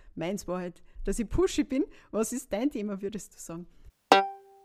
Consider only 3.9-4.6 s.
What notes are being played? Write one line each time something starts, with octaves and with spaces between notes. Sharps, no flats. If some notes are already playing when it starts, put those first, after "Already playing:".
G3